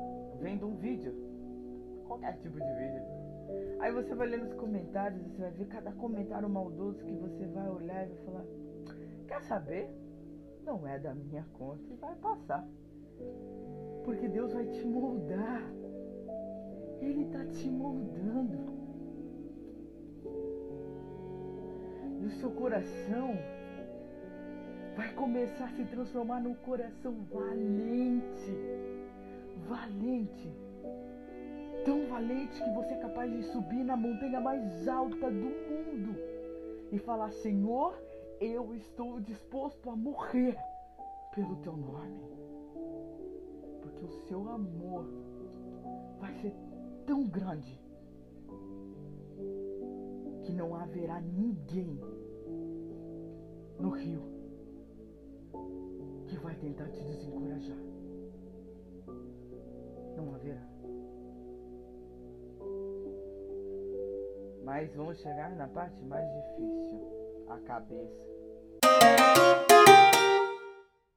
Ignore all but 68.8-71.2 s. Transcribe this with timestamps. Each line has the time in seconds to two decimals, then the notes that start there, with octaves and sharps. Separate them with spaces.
68.83 C4 D#4
69.01 A#3 C#4
69.18 C4 D#4
69.35 C#4 F4
69.69 F4 G#4
69.86 G4 A#4
70.13 G4 A#4